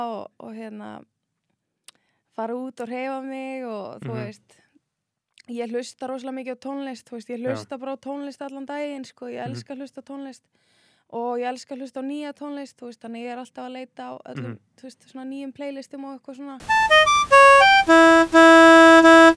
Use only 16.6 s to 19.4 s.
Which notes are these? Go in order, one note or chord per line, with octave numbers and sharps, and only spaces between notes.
A5
D#5
D6
C#5
G5
E4
E4
E4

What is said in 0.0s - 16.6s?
og, og hérna fara út og reyfa mig og þú Mhm. veist ég hlusta rosalega mikið á tónlist þú veist, ég hlusta bara á tónlist allan daginn sko, ég Mhm. elska að hlusta á tónlist og ég elska hlusta á nýja tónlist þú veist, þannig ég er alltaf að leita á öllum, Mhm. þú veist, svona nýjum playlistum og eitthvað svona